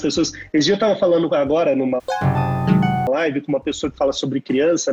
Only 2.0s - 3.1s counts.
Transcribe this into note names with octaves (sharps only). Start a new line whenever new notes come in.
C5 F#5 G#5
F#1 C3
A5 D#6
D#3 F#3 G#3
F#5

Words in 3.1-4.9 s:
live com uma pessoa que fala sobre criança,